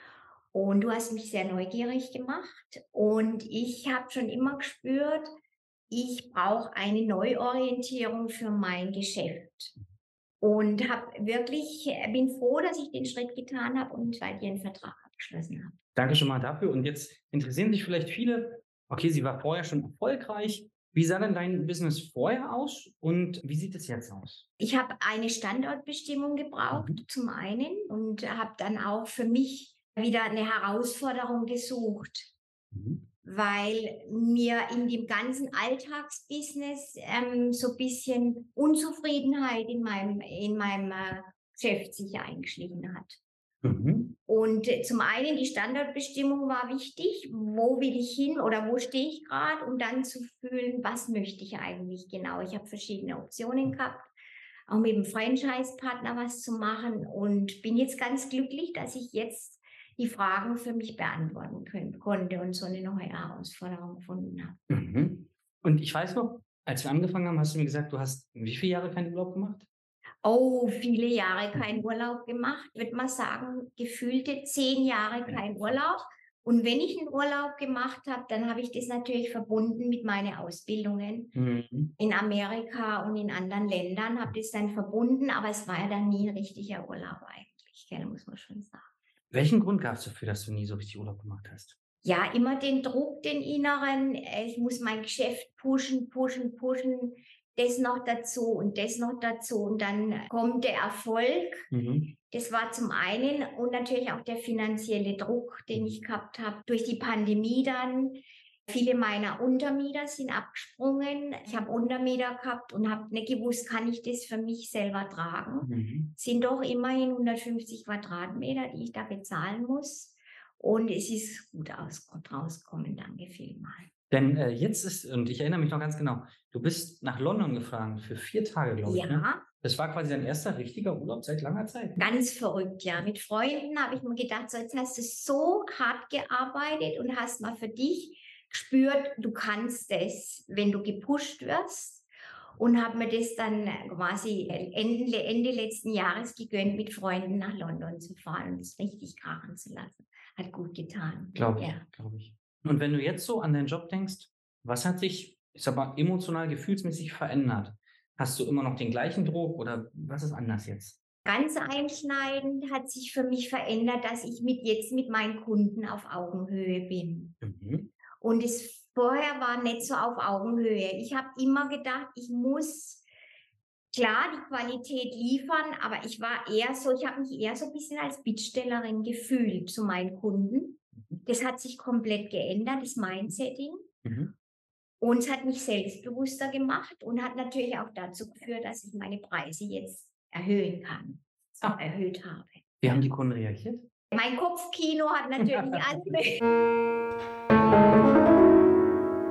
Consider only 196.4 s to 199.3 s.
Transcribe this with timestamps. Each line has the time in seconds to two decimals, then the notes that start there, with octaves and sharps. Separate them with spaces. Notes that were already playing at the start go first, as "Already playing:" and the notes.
Already playing: A#3
197.50 A3
197.72 G#3
197.93 A3
198.03 C#4
198.15 D#4
198.26 E4
198.37 F#4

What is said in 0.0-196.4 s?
Und du hast mich sehr neugierig gemacht. Und ich habe schon immer gespürt, ich brauche eine Neuorientierung für mein Geschäft. Und habe wirklich, bin froh, dass ich den Schritt getan habe und bei dir einen Vertrag abgeschlossen habe. Danke schon mal dafür. Und jetzt interessieren sich vielleicht viele, okay, sie war vorher schon erfolgreich. Wie sah denn dein Business vorher aus und wie sieht es jetzt aus? Ich habe eine Standortbestimmung gebraucht, mhm. zum einen, und habe dann auch für mich wieder eine Herausforderung gesucht. Mhm weil mir in dem ganzen Alltagsbusiness ähm, so bisschen Unzufriedenheit in meinem, in meinem äh, Geschäft sich eingeschlichen hat. Mhm. Und äh, zum einen die Standardbestimmung war wichtig, wo will ich hin oder wo stehe ich gerade, um dann zu fühlen, was möchte ich eigentlich genau. Ich habe verschiedene Optionen gehabt, auch mit dem Franchise-Partner was zu machen und bin jetzt ganz glücklich, dass ich jetzt die Fragen für mich beantworten können, konnte und so eine neue Herausforderung gefunden habe. Mhm. Und ich weiß noch, als wir angefangen haben, hast du mir gesagt, du hast wie viele Jahre keinen Urlaub gemacht? Oh, viele Jahre keinen Urlaub gemacht. Würde man sagen, gefühlte zehn Jahre kein Urlaub. Und wenn ich einen Urlaub gemacht habe, dann habe ich das natürlich verbunden mit meinen Ausbildungen mhm. in Amerika und in anderen Ländern, habe das dann verbunden, aber es war ja dann nie ein richtiger Urlaub eigentlich, gell, muss man schon sagen. Welchen Grund gab es dafür, dass du nie so richtig Urlaub gemacht hast? Ja, immer den Druck, den inneren. Ich muss mein Geschäft pushen, pushen, pushen. Das noch dazu und das noch dazu. Und dann kommt der Erfolg. Mhm. Das war zum einen und natürlich auch der finanzielle Druck, den ich gehabt habe durch die Pandemie dann. Viele meiner Untermieter sind abgesprungen. Ich habe Untermieter gehabt und habe nicht gewusst, kann ich das für mich selber tragen. Mhm. Sind doch immerhin 150 Quadratmeter, die ich da bezahlen muss. Und es ist gut aus, rausgekommen. Danke vielmals. Denn äh, jetzt ist, und ich erinnere mich noch ganz genau, du bist nach London gefahren für vier Tage, glaube ich. Ja. Ne? Das war quasi dein erster richtiger Urlaub seit langer Zeit. Ganz verrückt, ja. Mit Freunden habe ich mir gedacht, so jetzt hast du so hart gearbeitet und hast mal für dich gespürt, du kannst es, wenn du gepusht wirst. Und habe mir das dann quasi Ende, Ende letzten Jahres gegönnt, mit Freunden nach London zu fahren und es richtig krachen zu lassen. Hat gut getan. Glaube ich, ja. glaube ich. Und wenn du jetzt so an deinen Job denkst, was hat sich, ich sag mal, emotional, gefühlsmäßig verändert? Hast du immer noch den gleichen Druck oder was ist anders jetzt? Ganz einschneidend hat sich für mich verändert, dass ich mit jetzt mit meinen Kunden auf Augenhöhe bin. Mhm. Und es vorher war nicht so auf Augenhöhe. Ich habe immer gedacht, ich muss klar die Qualität liefern, aber ich war eher so, ich habe mich eher so ein bisschen als Bittstellerin gefühlt zu meinen Kunden. Mhm. Das hat sich komplett geändert, das Mindsetting. Mhm. Und es hat mich selbstbewusster gemacht und hat natürlich auch dazu geführt, dass ich meine Preise jetzt erhöhen kann, auch erhöht habe. Wie haben die Kunden reagiert? Mein Kopfkino hat natürlich alle,